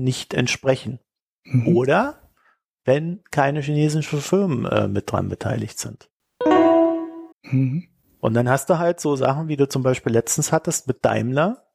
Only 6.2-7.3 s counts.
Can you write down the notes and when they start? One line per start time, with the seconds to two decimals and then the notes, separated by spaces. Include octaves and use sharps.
6.41 B4
6.46 D#4
6.51 F#4
6.56 E4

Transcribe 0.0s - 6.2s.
nicht entsprechen. Mhm. Oder wenn keine chinesischen Firmen äh, mit dran beteiligt sind.